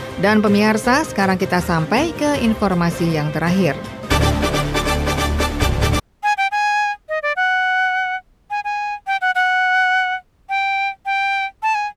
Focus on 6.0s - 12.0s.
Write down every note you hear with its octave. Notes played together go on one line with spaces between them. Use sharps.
G#5
G5
G#5
D#5
D5
F#5
G#5
G#5
G5
F#5
F#5
G5
G5
A5
G#5